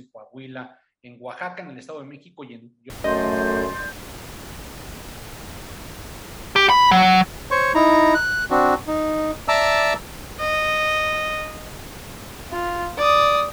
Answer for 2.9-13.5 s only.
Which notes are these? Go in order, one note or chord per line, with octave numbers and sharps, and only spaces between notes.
F#2 A3 D5 D#5 C6 G6
G4
B5
F#3
C5 C#5 C#6
D#4 E4 A#5
F#6
C4 D4 F#4
D#4
D5 E5 A5 A#5 D6 E6
D#5
F4
D5 D#6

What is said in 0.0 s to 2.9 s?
en Coahuila, en Oaxaca, en el Estado de México y